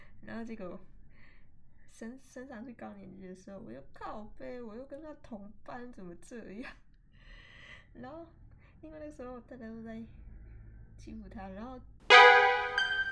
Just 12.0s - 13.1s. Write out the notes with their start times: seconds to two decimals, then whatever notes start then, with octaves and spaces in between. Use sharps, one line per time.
12.10 G#4 B4 F#5 G5
12.78 G6